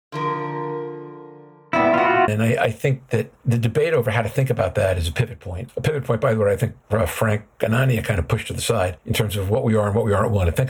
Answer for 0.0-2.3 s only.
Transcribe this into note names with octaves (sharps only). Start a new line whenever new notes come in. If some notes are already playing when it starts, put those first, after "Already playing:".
D3 F3 A#4
B3 E4 D5 E5 G5
A#2 F4 F#4 F#5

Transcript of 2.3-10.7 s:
And I, I, think that the debate over how to think about that is a pivot point. A pivot point, by the way, I think uh, Frank Anania kind of pushed to the side in terms of what we are and what we aren't willing to think